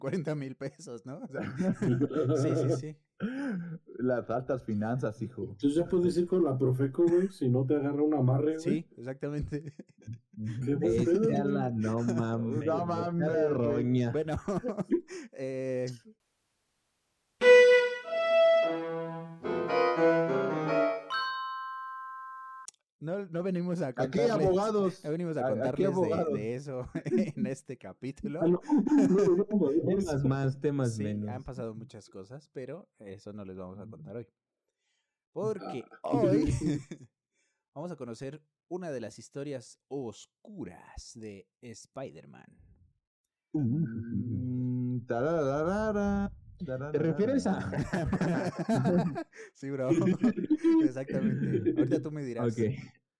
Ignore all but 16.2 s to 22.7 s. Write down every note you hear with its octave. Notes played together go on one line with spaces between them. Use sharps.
B4
E5
E3
F2 B2 E3 G#3 A3 A4
C#4 F4 A#4 B4 D#5
E3
C3 E3 G3 G#3 C#4
D#3
D4 G#4 A#4 C#5 D#5 E5
C6 E6 G6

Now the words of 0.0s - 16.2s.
40 mil pesos, ¿no? O sea, sí, sí, sí. Las altas finanzas, hijo. Entonces ya puedes ir con la Profeco, güey, si no te agarra un amarre, güey. Sí, exactamente. ¿Qué Vete a la no mames. No mames, roña. Bueno, eh,